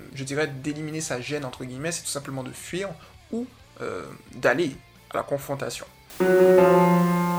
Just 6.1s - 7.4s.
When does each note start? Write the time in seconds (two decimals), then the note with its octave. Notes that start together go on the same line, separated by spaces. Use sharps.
6.20 F#3
6.40 F#3
6.58 F3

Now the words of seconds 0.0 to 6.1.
je dirais, d'éliminer sa gêne, entre guillemets, c'est tout simplement de fuir ou euh, d'aller à la confrontation.